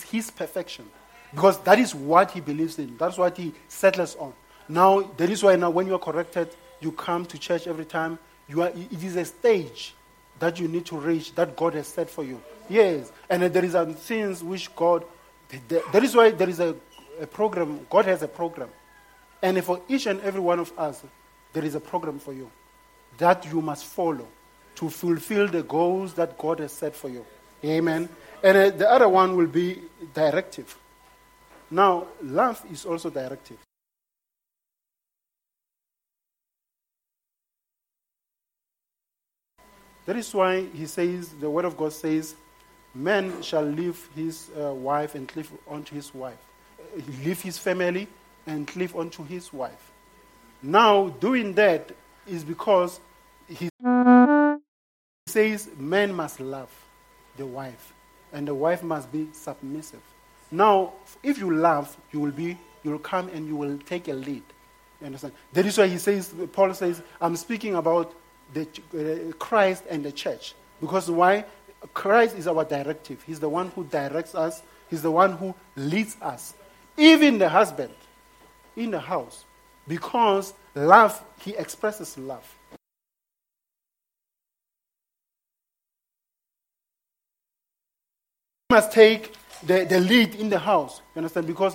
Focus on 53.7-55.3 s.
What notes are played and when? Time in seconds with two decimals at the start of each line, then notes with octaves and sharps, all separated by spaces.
53.83 B3
54.05 B3
54.27 D4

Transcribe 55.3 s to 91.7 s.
says men must love the wife and the wife must be submissive. Now, if you love, you will be, you will come and you will take a lead. You understand? That is why he says, Paul says, I'm speaking about the, uh, Christ and the church. Because why? Christ is our directive. He's the one who directs us. He's the one who leads us. Even the husband in the house because love, he expresses love. Must take the, the lead in the house, you understand, because